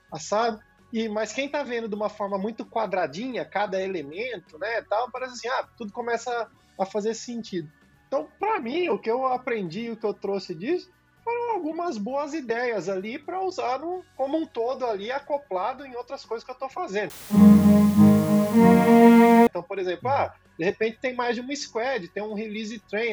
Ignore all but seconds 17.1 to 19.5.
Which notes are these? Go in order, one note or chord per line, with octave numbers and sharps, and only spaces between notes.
F#2 D#3 G#3
G#3
G#2 D#3 G#3
G#3
F#2 D#3 A#3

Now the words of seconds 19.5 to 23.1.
Então, por exemplo, ah, de repente tem mais de uma squad, tem um release train